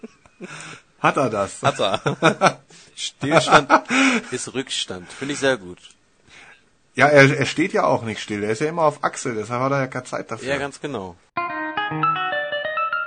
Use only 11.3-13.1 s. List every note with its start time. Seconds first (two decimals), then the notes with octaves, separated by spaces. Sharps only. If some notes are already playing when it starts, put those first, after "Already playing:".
11.37 F4
11.50 D#4
11.77 G#4
11.91 D#3
12.03 E6
12.16 F#4
12.32 D5
12.52 D5
12.65 D#5
12.77 E6
12.93 F6